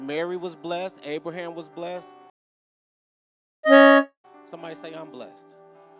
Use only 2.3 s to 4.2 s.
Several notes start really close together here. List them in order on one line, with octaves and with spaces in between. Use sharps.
D#5 C#4 C#5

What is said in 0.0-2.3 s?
Mary was blessed, Abraham was blessed.